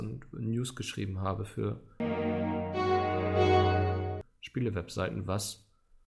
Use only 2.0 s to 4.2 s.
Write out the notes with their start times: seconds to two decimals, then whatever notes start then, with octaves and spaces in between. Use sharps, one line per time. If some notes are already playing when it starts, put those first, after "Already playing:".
Already playing: F#2 D#3 F#3 A#3
2.74 F#2 D#3 G#3 F#4
3.36 F#4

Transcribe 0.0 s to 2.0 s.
und News geschrieben habe für